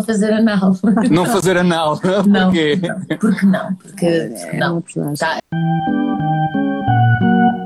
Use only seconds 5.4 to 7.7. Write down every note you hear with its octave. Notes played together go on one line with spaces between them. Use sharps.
E3 G5
G#3 B3 D4
D#3 G5
G#3 C#4
A#2 F#5
F#3 A#3 F#5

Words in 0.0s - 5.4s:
fazer anal. Não fazer anal? Não, Porquê? não, porque não, porque, porque não, está,